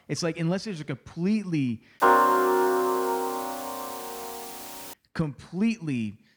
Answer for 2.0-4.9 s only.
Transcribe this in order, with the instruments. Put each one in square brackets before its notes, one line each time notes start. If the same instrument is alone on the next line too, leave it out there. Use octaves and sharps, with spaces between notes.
[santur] F#3 A#3 C4 D4